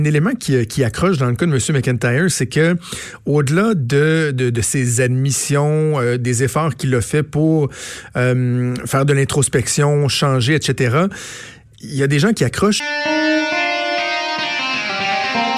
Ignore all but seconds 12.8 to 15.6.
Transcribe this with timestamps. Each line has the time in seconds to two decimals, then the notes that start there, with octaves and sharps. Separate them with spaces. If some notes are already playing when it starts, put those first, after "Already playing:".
Already playing: D4
13.05 D#4
13.52 F4
13.98 D#4
14.39 D#4
14.43 D4
14.59 C4
14.74 G#3
14.89 G3 G4
15.01 G3
15.12 G#3
15.24 C4
15.35 A#3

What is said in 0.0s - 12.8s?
un élément qui, qui accroche dans le cas de M. McIntyre, c'est que au-delà de, de, de, ses admissions, euh, des efforts qu'il a fait pour euh, faire de l'introspection, changer, etc., il y a des gens qui accrochent